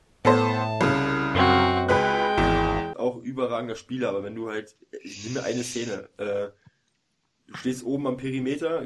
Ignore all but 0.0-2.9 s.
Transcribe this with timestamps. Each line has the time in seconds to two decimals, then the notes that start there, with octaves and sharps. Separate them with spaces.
0.25 A2 B3 A4 C5 A5
0.81 C2 C#3
1.35 F#2 C4 F#4
1.89 C#2 G#3 B4 G5 F#6
2.38 G#1 E2